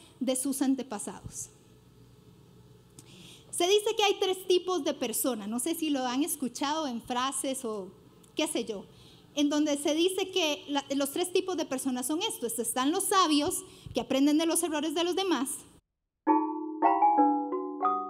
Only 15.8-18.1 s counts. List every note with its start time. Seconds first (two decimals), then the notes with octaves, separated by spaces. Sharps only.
16.27 D#4 F4 G#4 A5
16.82 E4 G4 F5 G5 A#5 B5
17.02 G#5
17.18 D4 B4
17.52 F#4
17.81 G4 F#5 D#6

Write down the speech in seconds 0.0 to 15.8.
de sus antepasados. Se dice que hay tres tipos de personas, no sé si lo han escuchado en frases o qué sé yo en donde se dice que los tres tipos de personas son estos. Están los sabios, que aprenden de los errores de los demás.